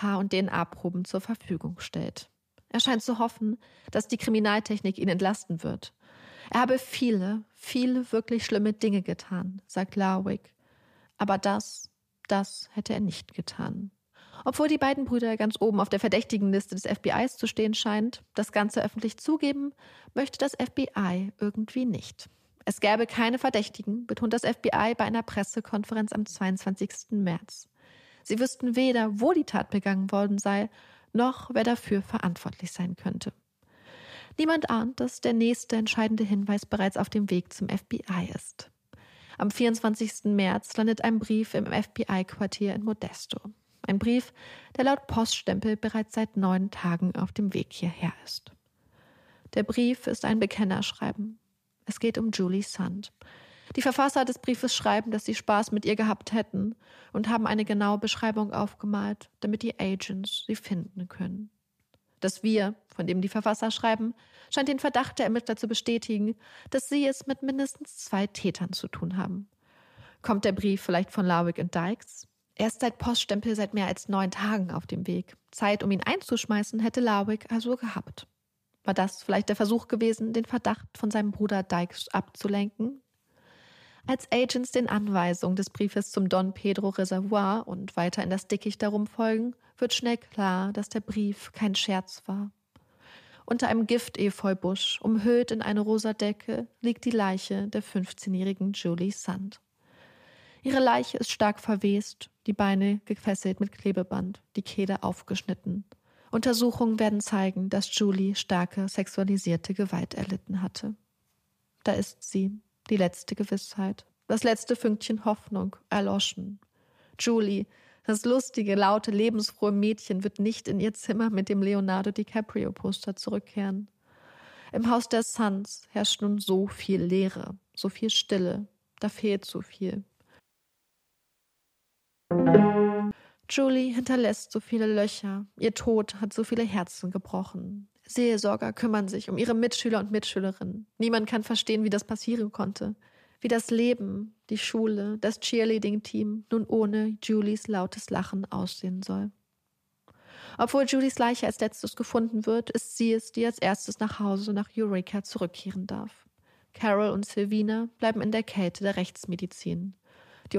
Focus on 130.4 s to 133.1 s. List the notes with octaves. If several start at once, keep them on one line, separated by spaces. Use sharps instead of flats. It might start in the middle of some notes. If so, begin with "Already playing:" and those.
F3
C4
E3
G#3